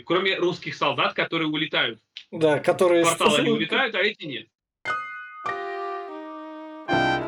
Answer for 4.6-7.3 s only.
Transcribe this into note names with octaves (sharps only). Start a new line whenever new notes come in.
D#6 F#6 C7
F4 G4 D6 A#6
D#4
C2 G#3 D4 E4 F4 G5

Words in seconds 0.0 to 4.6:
Кроме русских солдат, которые улетают. Да, которые... Портал они улетают, а эти нет